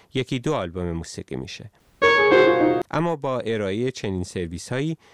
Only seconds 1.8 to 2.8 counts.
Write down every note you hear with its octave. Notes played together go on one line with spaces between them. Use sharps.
A#4 C#5
G#4
F#4 C5
F4
D#4